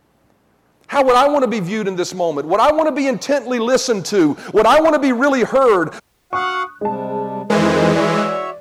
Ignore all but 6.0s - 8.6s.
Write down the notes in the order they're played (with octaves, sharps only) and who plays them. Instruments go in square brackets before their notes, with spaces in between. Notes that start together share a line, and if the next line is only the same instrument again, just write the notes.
[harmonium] F#4 F5 F#5 [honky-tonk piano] C#6 D#6 F#6
[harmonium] C3 G3 [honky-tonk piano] G#3 A5
[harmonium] F2 D#3 C5 [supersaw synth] E3 G#3 [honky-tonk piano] A#4
[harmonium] F#4 C#5 E5 [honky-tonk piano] D5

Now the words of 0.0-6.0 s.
How would I want to be viewed in this moment? Would I want to be intently listened to? Would I want to be really heard?